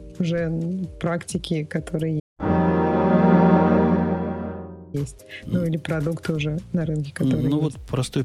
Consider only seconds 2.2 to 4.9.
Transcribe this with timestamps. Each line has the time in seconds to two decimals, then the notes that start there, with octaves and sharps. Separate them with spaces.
2.41 F2 D#3 F#3 G3 A#3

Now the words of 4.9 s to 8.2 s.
есть. Ну, или продукты уже на рынке, которые Ну, есть. вот простой